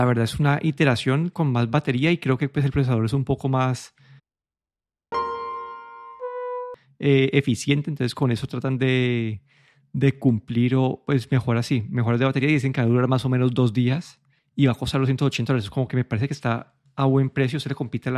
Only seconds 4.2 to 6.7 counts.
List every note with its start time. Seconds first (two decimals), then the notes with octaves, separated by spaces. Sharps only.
5.12 A#4 C6
6.22 B4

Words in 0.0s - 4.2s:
verdad es una iteración con más batería y creo que pues, el procesador es un poco más